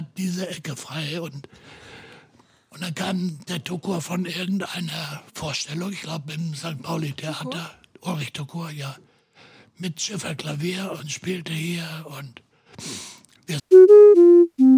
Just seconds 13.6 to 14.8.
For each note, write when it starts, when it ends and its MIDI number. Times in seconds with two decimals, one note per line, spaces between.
13.72 13.84 66
13.88 14.13 68
14.15 14.42 65
14.59 14.76 60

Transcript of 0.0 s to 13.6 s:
diese Ecke frei und und dann kam der Tokur von irgendeiner Vorstellung, ich glaube im St. Pauli Theater, Ulrich Tokur, ja, mit Schifferklavier und spielte hier und wir